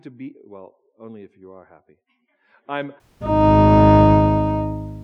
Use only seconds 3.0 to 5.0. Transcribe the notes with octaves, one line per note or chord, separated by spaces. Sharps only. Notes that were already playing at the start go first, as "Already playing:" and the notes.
G#1 D#4